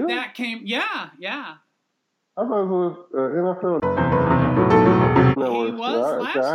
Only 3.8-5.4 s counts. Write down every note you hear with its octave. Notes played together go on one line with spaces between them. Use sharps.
F#1 B4
E2 C3 C5
F#1 B4
E2 C3
B1
A2 F#3
B1 A4
A2 F#3
E1
C3 F#3